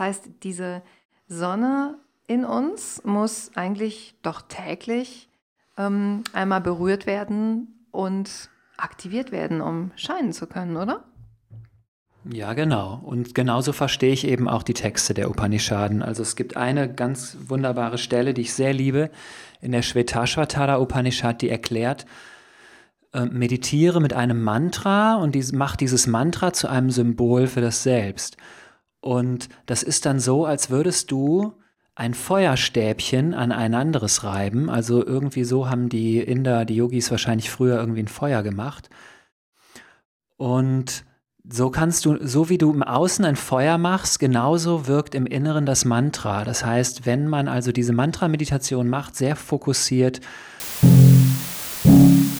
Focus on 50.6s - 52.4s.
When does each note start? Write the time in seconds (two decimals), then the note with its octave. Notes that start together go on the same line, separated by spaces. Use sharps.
50.83 C3 F3 C4
51.85 C#3 F3 G#3 C#4